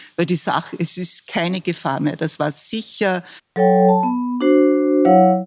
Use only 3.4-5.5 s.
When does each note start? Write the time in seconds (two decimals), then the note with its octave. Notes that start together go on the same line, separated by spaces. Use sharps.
3.56 F#3 A4 C#5 G5
3.89 A5
4.03 B3
4.41 D4 F#4 C5
5.05 F#3 E4 C#5 F5 F#5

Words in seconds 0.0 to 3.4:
weil die Sache, es ist keine Gefahr mehr. Das war sicher